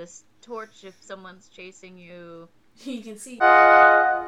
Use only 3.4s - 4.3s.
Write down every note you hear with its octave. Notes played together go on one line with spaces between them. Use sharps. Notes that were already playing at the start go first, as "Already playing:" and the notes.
Already playing: F4 G#4 D#5 F#5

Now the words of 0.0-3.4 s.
this torch if someone's chasing you. he can see